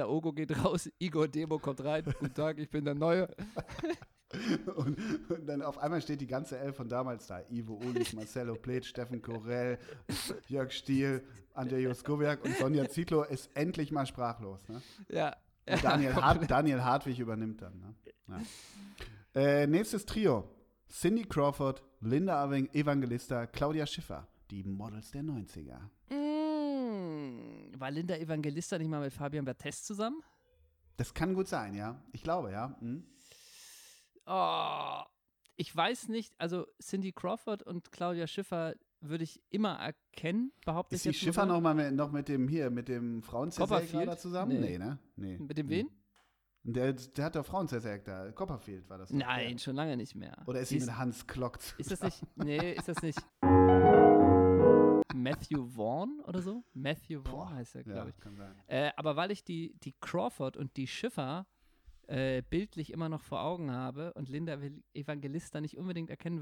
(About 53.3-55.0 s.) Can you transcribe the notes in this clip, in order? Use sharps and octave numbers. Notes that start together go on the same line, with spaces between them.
F#2
F#5
D#3 G#3 B3 F#5
F5
F#2
D#3 G#3 B3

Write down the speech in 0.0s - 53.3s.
Aogo geht raus, Igor Demo kommt rein. Guten Tag, ich bin der Neue. Und, und, dann auf einmal steht die ganze Elf von damals da. Ivo Ulich, Marcelo Plet, Steffen Korell, Jörg Stiel, Andrzej Juskowiak und Sonja Zietlow ist endlich mal sprachlos. Ne? Ja. Und Daniel, Hart, Daniel Hartwig übernimmt dann. Ne? Ja. Äh, nächstes Trio. Cindy Crawford, Linda Evangelista, Claudia Schiffer. Die Models der 90er. Mm, war Linda Evangelista nicht mal mit Fabian Bertest zusammen? Das kann gut sein, ja. Ich glaube, ja. Hm. Oh, ich weiß nicht, also Cindy Crawford und Claudia Schiffer würde ich immer erkennen, behaupte ist ich Ist die Schiffer noch mal mit, noch mit dem hier, mit dem Frauenzersäger zusammen? Nee. nee, ne? Nee. Mit dem wen? Der, der hat doch Frauen da. Copperfield war das. Nein, der. schon lange nicht mehr. Oder ist sie mit Hans Klock zusammen? Ist das nicht, nee, ist das nicht